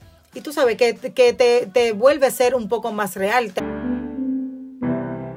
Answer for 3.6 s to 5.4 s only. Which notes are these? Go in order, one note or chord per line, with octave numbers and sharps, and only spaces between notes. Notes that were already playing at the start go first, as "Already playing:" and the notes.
Already playing: D2 D3 G3
B3
C4
C2 C3 E3 G3 B3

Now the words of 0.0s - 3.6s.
y tú sabes que, que te, te vuelve a ser un poco más real, te